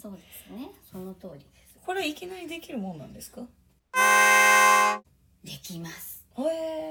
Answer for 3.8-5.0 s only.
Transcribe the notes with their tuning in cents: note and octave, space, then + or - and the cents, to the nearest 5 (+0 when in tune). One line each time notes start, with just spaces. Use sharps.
G#3 +0 F#4 +30 C5 +0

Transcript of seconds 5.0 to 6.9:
できます。へ